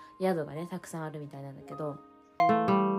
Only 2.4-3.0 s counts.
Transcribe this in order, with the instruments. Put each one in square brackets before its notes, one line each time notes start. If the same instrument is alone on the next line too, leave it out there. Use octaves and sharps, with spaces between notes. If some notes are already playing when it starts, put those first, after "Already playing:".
Already playing: [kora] E3 [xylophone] F5 C6
[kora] A3
G3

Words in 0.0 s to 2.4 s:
宿がね、たくさんあるみたいなんだけど、